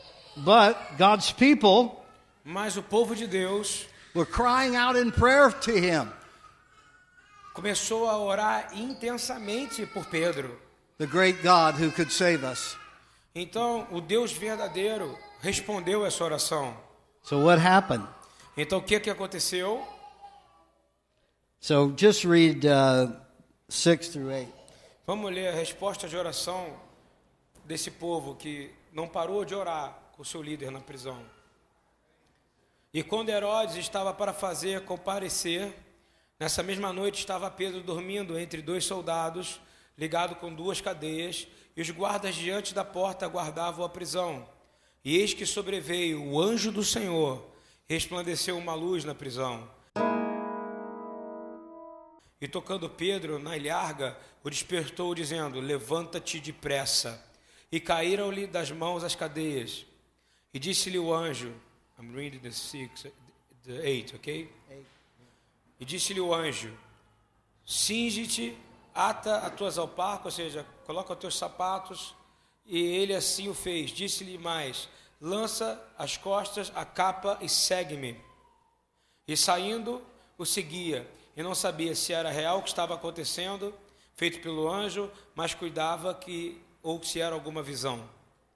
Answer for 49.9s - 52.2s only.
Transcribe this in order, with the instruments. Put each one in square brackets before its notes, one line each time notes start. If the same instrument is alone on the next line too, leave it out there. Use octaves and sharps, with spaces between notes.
[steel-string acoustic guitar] G#3 A#3 [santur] D#4 E4